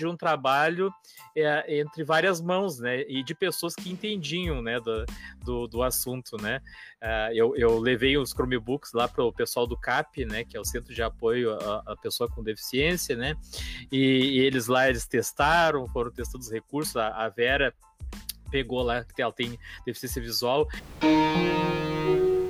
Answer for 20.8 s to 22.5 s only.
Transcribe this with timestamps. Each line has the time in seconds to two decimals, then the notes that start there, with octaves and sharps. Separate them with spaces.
21.03 D#3 D#4 A#4
21.35 F3
22.06 F#4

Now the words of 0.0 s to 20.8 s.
um trabalho é, entre várias mãos, né, e de pessoas que entendiam, né, do, do, do assunto, né. Eu, eu levei os Chromebooks lá para o pessoal do CAP, né, que é o Centro de Apoio à, à Pessoa com Deficiência, né, e, e eles lá eles testaram foram testando os recursos. A, a Vera pegou lá, que ela tem deficiência visual,